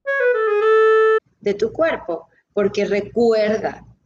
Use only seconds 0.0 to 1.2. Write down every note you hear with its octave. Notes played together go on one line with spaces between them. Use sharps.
C#5
B4
A4
G#4
A4